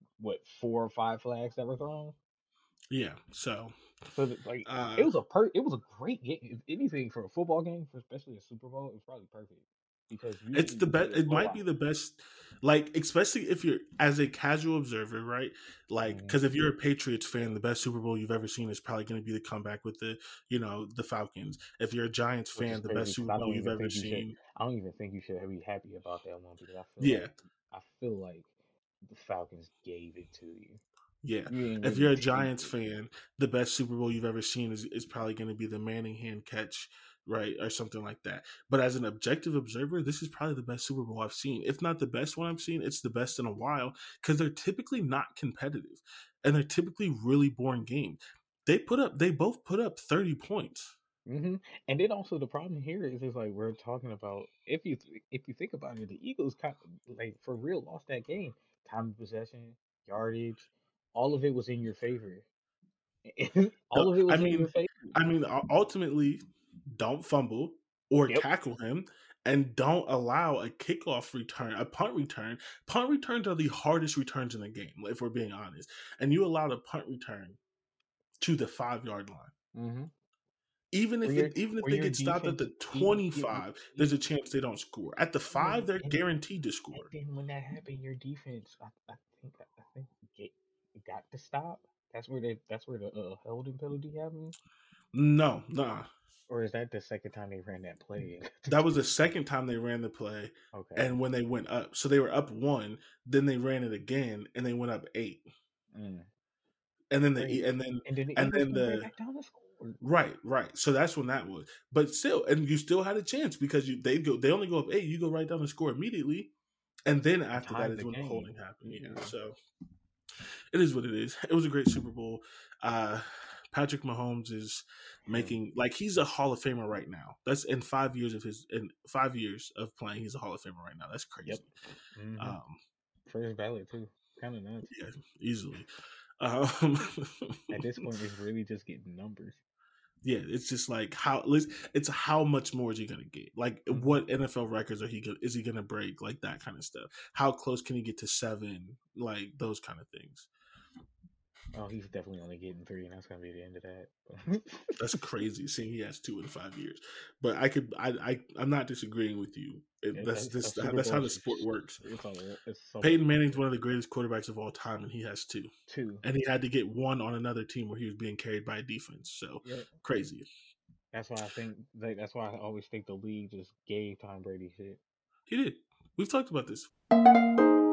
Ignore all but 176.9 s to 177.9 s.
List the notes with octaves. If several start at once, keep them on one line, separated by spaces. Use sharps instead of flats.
A#3 E5
F#5
F5
D#4 G#4 C5